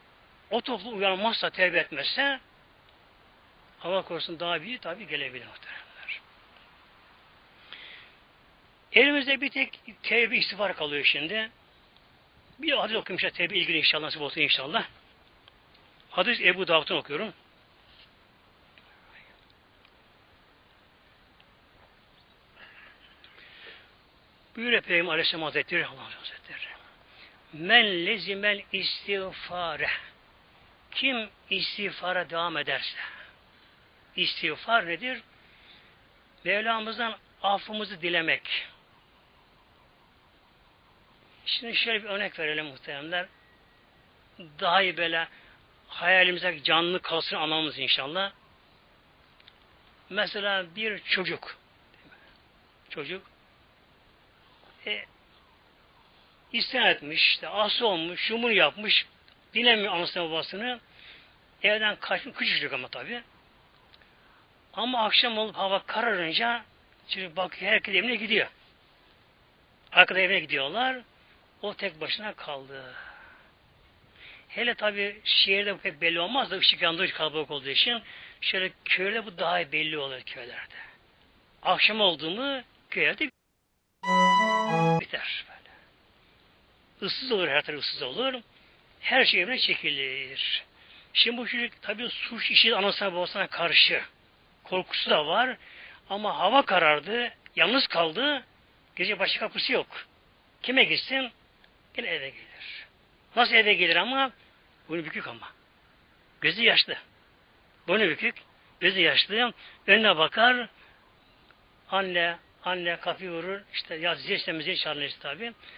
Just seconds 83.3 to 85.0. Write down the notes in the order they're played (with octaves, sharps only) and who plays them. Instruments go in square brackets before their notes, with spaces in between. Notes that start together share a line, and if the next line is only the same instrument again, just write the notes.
[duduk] F#3 [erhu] B5
[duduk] A3
[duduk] E3 [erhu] G#5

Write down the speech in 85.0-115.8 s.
biter böyle. Issız olur her taraf ıssız olur. Her şey evine çekilir. Şimdi bu çocuk tabi suç işi anasına babasına karşı. Korkusu da var. Ama hava karardı. Yalnız kaldı. Gece başka kapısı yok. Kime gitsin? Yine eve gelir. Nasıl eve gelir ama? Bunu bükük ama. Gözü yaşlı. Boynu bükük. Gözü yaşlı. Önüne bakar. Anne, anne kapıyı vurur. İşte ya zil istemezi çağırır tabi.